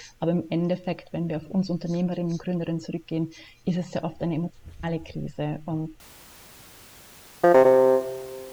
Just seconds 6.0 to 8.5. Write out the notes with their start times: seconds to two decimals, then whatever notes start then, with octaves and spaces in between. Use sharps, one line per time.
7.44 F3
7.54 C3
7.65 C3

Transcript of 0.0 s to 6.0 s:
aber im Endeffekt, wenn wir auf uns Unternehmerinnen und Gründerinnen zurückgehen, ist es sehr oft eine emotionale Krise und